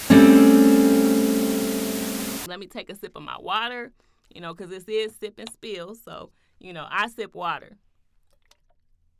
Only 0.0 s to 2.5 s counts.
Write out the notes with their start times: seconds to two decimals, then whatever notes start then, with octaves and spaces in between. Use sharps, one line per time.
0.10 G3 A3 C4 C#4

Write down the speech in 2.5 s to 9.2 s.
Let me take a sip of my water. You know, because this is sip and spill. So you know, I sip water.